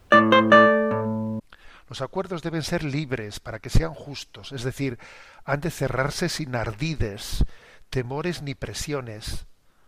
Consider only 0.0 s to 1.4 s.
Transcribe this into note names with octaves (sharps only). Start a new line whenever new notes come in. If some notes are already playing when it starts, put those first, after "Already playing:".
A2 D5
C5
A3 D5
A2